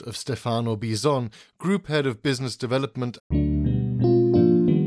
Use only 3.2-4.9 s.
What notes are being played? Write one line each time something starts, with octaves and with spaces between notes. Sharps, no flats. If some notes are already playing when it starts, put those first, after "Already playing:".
D2 D3 F#3 A3 D4
B2 G3 B3
B2 G#3 C4 F4
G#2 F3 A#3 D4 F4
D#3 G3 B3